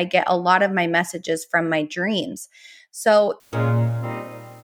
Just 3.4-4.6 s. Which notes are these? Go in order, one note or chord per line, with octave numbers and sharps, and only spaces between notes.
A#2 C#3 G#3 C#4 F4
A#2 G3 C4 D#4